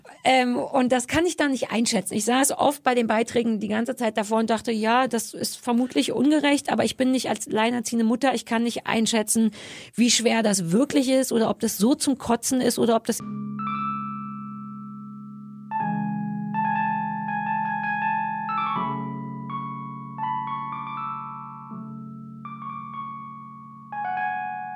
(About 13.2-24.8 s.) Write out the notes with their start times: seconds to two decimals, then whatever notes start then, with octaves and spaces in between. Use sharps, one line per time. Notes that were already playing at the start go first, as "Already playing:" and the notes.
Already playing: C#3 G#3 B3 D6
13.59 E6
13.67 D6
13.75 E6
15.71 A5
15.80 C#3 E3 G#3 G#5
16.54 A5
16.65 G#5
16.76 A5
17.28 G#5
17.46 A5
17.65 G#5
17.83 G#5
18.02 A5
18.49 E6
18.58 D6
18.66 C#6
18.76 C#3 F#3 A3 B5
19.50 C#6
20.18 A5
20.23 B5
20.47 C#6
20.72 D6
20.87 D6
20.97 E6
21.71 C#3 F#3 A3
22.45 D6
22.62 C#6
22.70 D6
22.94 C#6
23.92 G#5
24.05 F#5
24.17 G#5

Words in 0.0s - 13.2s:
Ähm, und das kann ich dann nicht einschätzen. Ich saß oft bei den Beiträgen die ganze Zeit davor und dachte, ja, das ist vermutlich ungerecht, aber ich bin nicht als alleinerziehende Mutter, ich kann nicht einschätzen, wie schwer das wirklich ist oder ob das so zum Kotzen ist oder ob das